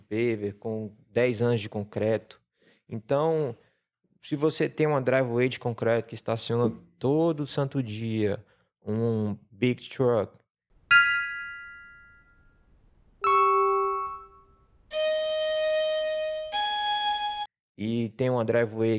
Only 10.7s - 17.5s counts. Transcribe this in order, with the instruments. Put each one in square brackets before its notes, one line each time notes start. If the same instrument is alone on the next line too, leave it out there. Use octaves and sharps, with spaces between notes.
[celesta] F6 G#6 B6 D#7 F7
[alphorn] G4 [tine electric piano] C#6 E6
[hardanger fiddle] D#5
G#5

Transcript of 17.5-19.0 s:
e tem uma driveway